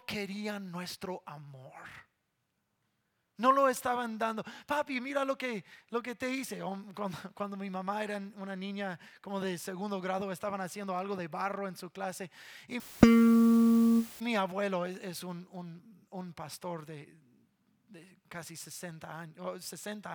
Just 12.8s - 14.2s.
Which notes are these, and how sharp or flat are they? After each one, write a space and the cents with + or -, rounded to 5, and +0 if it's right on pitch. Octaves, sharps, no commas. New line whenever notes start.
A#3 -25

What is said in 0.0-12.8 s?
querían nuestro amor. No lo estaban dando. Papi, mira lo que, lo que te hice. Cuando, mi mamá era una niña como de segundo grado, estaban haciendo algo de barro en su clase. Y